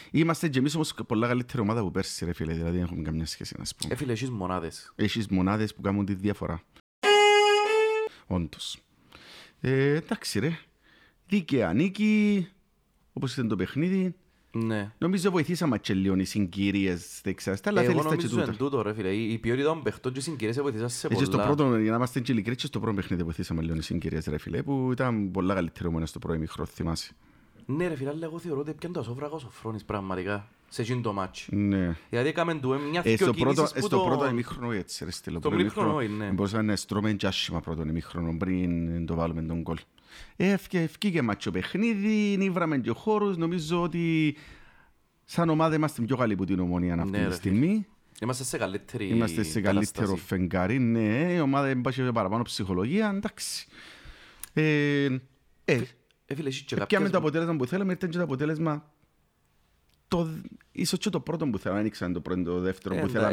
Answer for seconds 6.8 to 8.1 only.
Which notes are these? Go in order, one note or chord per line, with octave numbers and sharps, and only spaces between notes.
G#4
A4